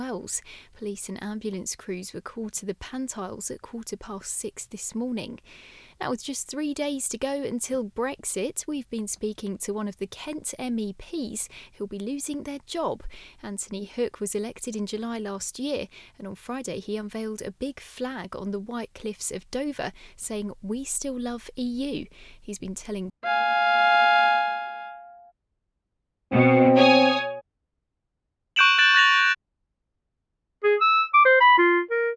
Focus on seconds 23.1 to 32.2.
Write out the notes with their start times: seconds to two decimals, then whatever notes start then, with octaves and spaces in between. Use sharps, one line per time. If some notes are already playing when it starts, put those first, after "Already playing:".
23.24 F5 G#5
26.32 B2 C4
26.75 C#5 G#5 D#6
28.56 C#6 F#6 G6 D7 E7 F#7
28.78 F#6 A6 D7 E7 F#7
28.94 F#6 A6 A#6 F7
30.64 G#4
30.81 E6
31.14 D6
31.25 C5
31.40 B5
31.58 F4
31.90 A#4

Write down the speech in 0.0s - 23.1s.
Wells. Police and ambulance crews were called to the Pantiles at quarter past six this morning. Now, with just three days to go until Brexit, we've been speaking to one of the Kent MEPs who'll be losing their job. Antony Hook was elected in July last year, and on Friday he unveiled a big flag on the White Cliffs of Dover saying, We still love EU. He's been telling